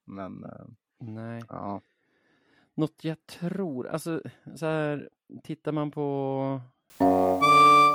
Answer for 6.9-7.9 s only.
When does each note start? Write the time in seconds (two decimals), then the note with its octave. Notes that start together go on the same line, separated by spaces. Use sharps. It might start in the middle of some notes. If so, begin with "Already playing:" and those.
7.00 F#2 C#4 F5
7.42 D3 D6